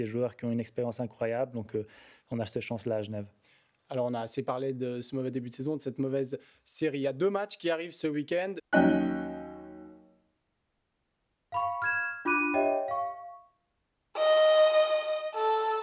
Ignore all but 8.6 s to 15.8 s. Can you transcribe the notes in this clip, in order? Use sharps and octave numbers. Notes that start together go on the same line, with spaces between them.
D#2 F#3 C#4 D#5 G5 F#6
F5 B5 C#6
F6 G#6 E7
D4 F4 B5 D6 F#6 D#7
G4 C#5 D#5 E5 G5
F5 C#6
D#5
A4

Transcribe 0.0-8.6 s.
des joueurs qui ont une expérience incroyable. Donc, euh, on a cette chance-là à Genève. Alors, on a assez parlé de ce mauvais début de saison, de cette mauvaise série. Il y a deux matchs qui arrivent ce week-end.